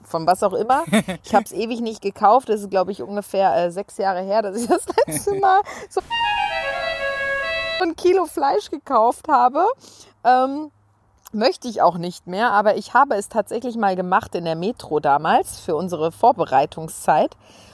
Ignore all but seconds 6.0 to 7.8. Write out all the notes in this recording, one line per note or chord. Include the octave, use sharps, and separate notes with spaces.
A#5
G#5
G5
E5
C#5
F5
E5
C#5
C#5
C#5
E5